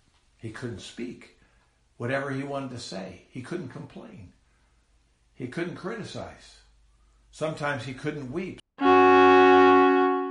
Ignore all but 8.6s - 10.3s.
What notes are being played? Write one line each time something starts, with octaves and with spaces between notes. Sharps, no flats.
C#4 F#4